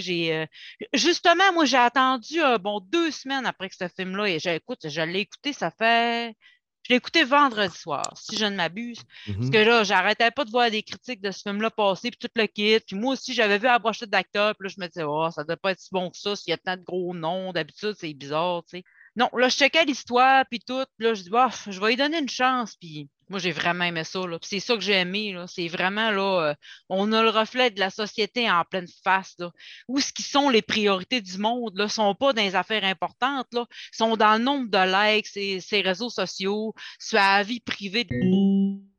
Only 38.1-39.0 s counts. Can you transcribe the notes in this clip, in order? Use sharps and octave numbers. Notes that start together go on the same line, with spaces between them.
B2
F#3
G3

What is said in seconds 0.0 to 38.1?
J'ai euh, Justement, moi, j'ai attendu, euh, bon, deux semaines après que ce film-là, et j'écoute, je l'ai écouté, ça fait je l'ai écouté vendredi soir, si je ne m'abuse. Parce Mhm. que là, j'arrêtais pas de voir des critiques de ce film-là passer, puis tout le kit. Puis moi aussi, j'avais vu la brochette d'acteurs, puis là, je me disais, oh, ça doit pas être si bon que ça, s'il y a tant de gros noms. D'habitude, c'est bizarre, tu sais. Non, là, je checkais l'histoire, puis tout. Là, je dis, bah, je vais lui donner une chance. Puis moi, j'ai vraiment aimé ça, là. Puis c'est ça que j'ai aimé, là. C'est vraiment, là, euh, on a le reflet de la société en pleine face, là. Où ce qui sont les priorités du monde, là, sont pas dans les affaires importantes, là. Sont dans le nombre de likes, ces, ces réseaux sociaux, sur la vie privée de